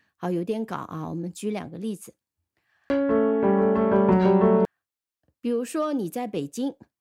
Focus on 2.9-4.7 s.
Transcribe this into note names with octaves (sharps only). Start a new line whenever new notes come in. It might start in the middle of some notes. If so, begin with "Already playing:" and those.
Already playing: C#4
A3
G3
A3
A3
G3
F#3
G3
A3